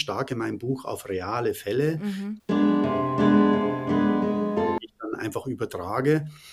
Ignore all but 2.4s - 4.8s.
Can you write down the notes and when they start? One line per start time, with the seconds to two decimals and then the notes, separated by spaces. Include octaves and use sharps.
2.49 G#3 B3 D4
2.84 C3
3.18 G#3 B3 D4
3.53 C3
3.87 G#3 B3 D4
4.22 G#3
4.56 C4 F4 A4